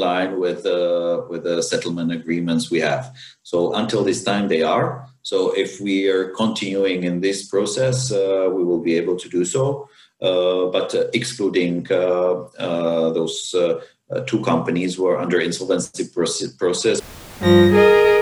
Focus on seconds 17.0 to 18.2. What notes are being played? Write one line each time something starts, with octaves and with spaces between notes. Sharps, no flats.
G2 F3 A#6
G#4 A#4 D#5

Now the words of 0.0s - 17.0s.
line with with the settlement agreements we have. So until this time, they are. So if we are continuing in this process, we will be able to do so. But excluding those two companies were under insolvency process,